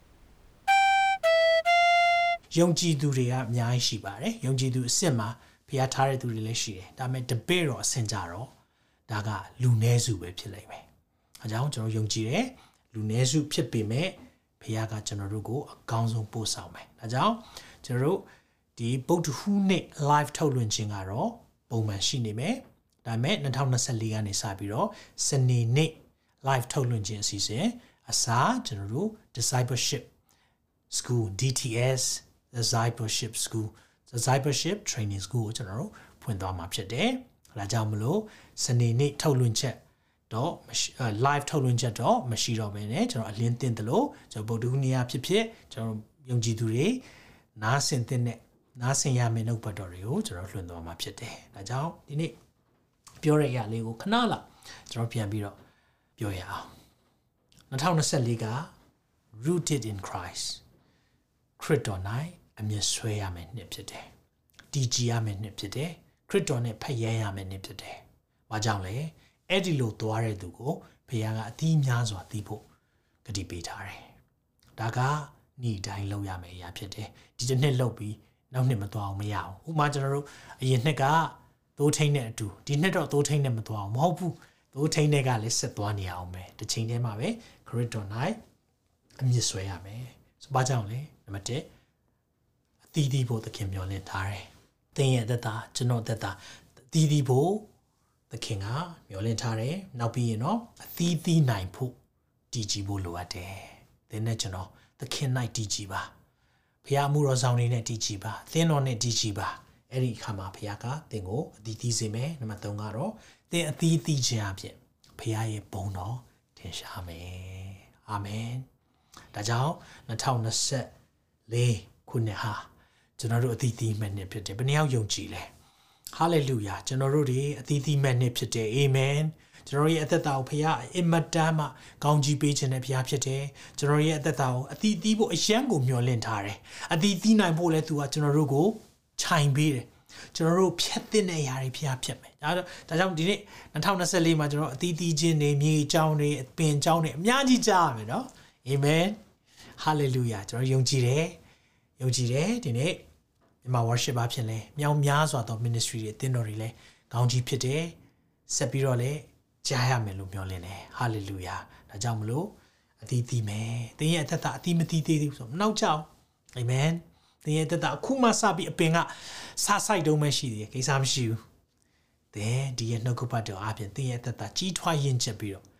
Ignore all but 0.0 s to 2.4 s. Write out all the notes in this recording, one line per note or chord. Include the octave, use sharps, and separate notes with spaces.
G5
E5
F5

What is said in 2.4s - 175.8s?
ယုံကြည်သူတွေကအများကြီးရှိပါတယ်။ယုံကြည်သူအစ်စ်မှာဖျားထားတဲ့သူတွေလည်းရှိတယ်။ဒါပေမဲ့တပည့်တော်အဆင့်ကြတော့ဒါကလူနည်းစုပဲဖြစ်လိမ့်မယ်။အဲကြောင့်ကျွန်တော်ယုံကြည်တယ်လူနည်းစုဖြစ်ပေမဲ့ဖျားကကျွန်တော်တို့ကိုအကောင်းဆုံးပို့ဆောင်မယ်။ဒါကြောင့်ကျွန်တော်တို့ ဒီဗုဒ္ဓဟူးနေ့ live ထုတ်လွှင့်ခြင်းကတော့ ပုံမှန်ရှိနေမယ်။ ဒါပေမဲ့2024ကနေစပြီးတော့ စနေနေ့ live ထုတ်လွှင့်ခြင်းအစီအစဉ် အစားကျွန်တော်တို့ discipleship school DTS discipleship school discipleship training school ကိုကျွန်တော်တို့ ဖွင့်သွားမှာဖြစ်တယ်။ဒါကြောင့်မလို့စနေနေ့ထုတ်လွှင့်ချက်တော့ live ထုတ်လွှင့်ချက်တော့မရှိတော့ဘဲနဲ့ကျွန်တော်အလင်းတင်တယ်လို့ကျွန်တော်ဗုဒ္ဓဟူးနေ့ဖြစ်ဖြစ်ကျွန်တော် ယုံကြည်သူတွေနားဆင်တဲ့နဲ့နားဆင်ရမယ့်နှုတ်ပတ်တော်တွေကိုကျွန်တော်လွှင့်သွားမှာဖြစ်တယ်။ဒါကြောင့်ဒီနေ့ပြောရရလေးကိုခဏလောက်ကျွန်တော်ပြန်ပြီးတော့ပြောရအောင် 2024က rooted in Christ ခရစ်တော်၌အမြဲဆွဲရမယ်နှစ်ဖြစ်တယ်။တည်ကြည်ရမယ်နှစ်ဖြစ်တယ်။ခရစ်တော်နဲ့ဖက်ရဲရမယ်နှစ်ဖြစ်တယ်။ဘာကြောင့်လဲ။အဲ့ဒီလိုသွားတဲ့သူကိုဘုရားကအသီးများစွာသိဖို့ကတိပေးထားတယ်။ဒါကညီတိုင်းလုပ်ရမယ်အရာဖြစ်တယ်။ဒီတစ်နှစ်လုပ်ပြီးနောက်နှစ်မသွားအောင်မရအောင်။ဥပမာကျွန်တော်တို့အရင်နှစ်ကသိုးထိန်တဲ့အတူဒီနှစ်တော့သိုးထိန်နဲ့မသွားအောင်မဟုတ်ဘူး။သိုးထိန်တဲ့ကလည်းဆက်သွားနေအောင်ပဲ။တစ်ချိန်တည်းမှာပဲခရစ်တော်၌အမြင့်ဆွဲရမယ်။ ဆိုဘာကြောင့်လဲ။နံပါတ်1အသီးသီးဖို့သခင်မျှော်လင့်ထားတယ်။ သင်ရဲ့အသက်တာကျွန်တော်အသက်တာအသီးသီးဖို့သခင်ကမျှော်လင့်ထားတယ်။နောက်ပြီးရင်တော့အသီးသီးနိုင်ဖို့တည်ကြည်ဖို့လိုအပ်တယ်။သင်နဲ့ကျွန်တော်သခင်၌တည်ကြည်ပါ။ဘုရားအမှုတော်ဆောင်နေနဲ့တည်ကြည်ပါ။သင်တော်နဲ့တည်ကြည်ပါ။ အဲ့ဒီအခါမှာဘုရားကသင်ကိုအသီးသီးစေမယ်။နံပါတ်3ကတော့ သင်အသီးသီးခြင်းအဖြစ်ဘုရားရဲ့ဘုန်းတော်ထင်ရှားမယ်။အာမင်။ဒါကြောင့် 2024ခုနှစ်ဟာ ကျွန်တော်တို့အသီးသီးမဲ့နှစ်ဖြစ်တယ်ဘယ်နှယောက်ယုံကြည်လဲဟာလေလုယာကျွန်တော်တို့တွေအသီးသီးမဲ့နှစ်ဖြစ်တယ်အာမင်ကျွန်တော်ရဲ့အသက်တာကိုဖခင်အင်မတန်မှကောင်းကြီးပေးခြင်းနဲ့ဖခင်ဖြစ်တယ်ကျွန်တော်ရဲ့အသက်တာကိုအသီးသီးဖို့အယံကိုမျှော်လင့်ထားတယ်အသီးသီးနိုင်ဖို့လဲသူကကျွန်တော်တို့ကိုခြိုင်ပေးတယ်ကျွန်တော်တို့ဖြတ်တဲ့အရာတွေဖျားဖြတ်မယ်ဒါတော့ဒါကြောင့်ဒီနေ့ 2024မှာကျွန်တော်အသီးသီးချင်းနေမြေအကြောင်းတွေပင်အကြောင်းတွေအများကြီးကြားရမယ်နော် အာမင်ဟာလေလုယာကျွန်တော်ယုံကြည်တယ်ယုံကြည်တယ်ဒီနေ့ မြန်မာ worship အဖြစ်လဲမြောင်များစွာသော ministry တွေအသင်းတော်တွေလဲ ကောင်းကြီးဖြစ်တယ်ဆက်ပြီးတော့လဲကြားရမယ်လို့ပြောလင်းတယ်ဟာလေလုယာဒါကြောင့်မလို့အသီးသီးမယ်သင်ရဲ့အသက်တာအသီးမသီးသေးဘူးဆိုတော့မနှောက်ကြအောင်အာမင်သင်ရဲ့တက်တာအခုမှစပြီးအပင်ကစဆိုင်တုံးပဲရှိသေးတယ်ကိစ္စမရှိဘူးသင်ဒီရဲ့နှုတ်ကပတ်တော်အပြင်သင်ရဲ့တက်တာကြီးထွားရင်ချက်ပြီးတော့